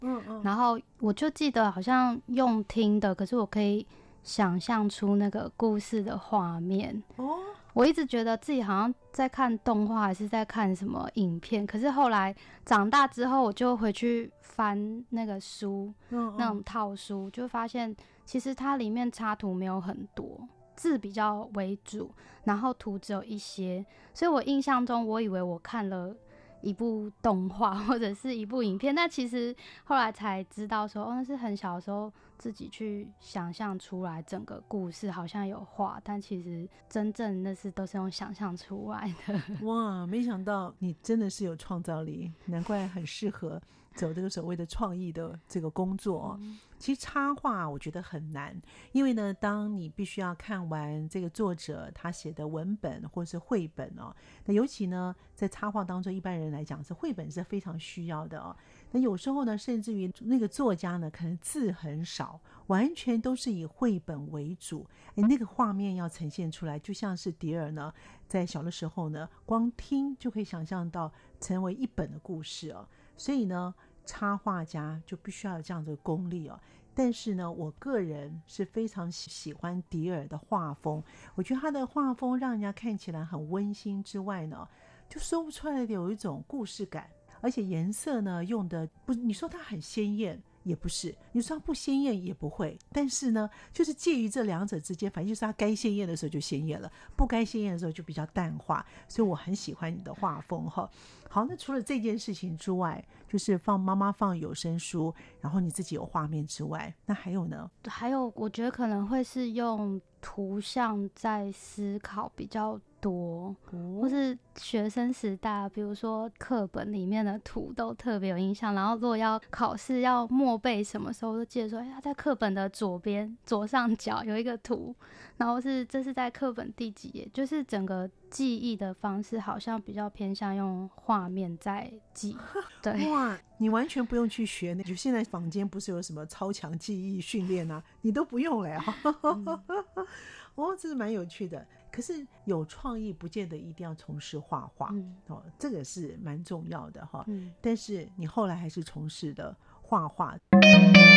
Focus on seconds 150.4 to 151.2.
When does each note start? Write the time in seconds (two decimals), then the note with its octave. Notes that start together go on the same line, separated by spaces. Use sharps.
150.53 G3
150.63 D#5
150.73 F3
150.94 G3 D5